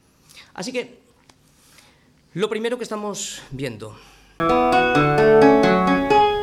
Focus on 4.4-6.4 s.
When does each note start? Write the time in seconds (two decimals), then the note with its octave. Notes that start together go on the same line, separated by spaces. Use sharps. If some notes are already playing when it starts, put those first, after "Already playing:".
Already playing: E3
4.49 B3
4.72 F#4
4.95 D3
5.18 A3
5.42 C#4
5.63 F#3
5.87 C#4
6.10 G#4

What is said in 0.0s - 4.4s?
Así que, lo primero que estamos viendo,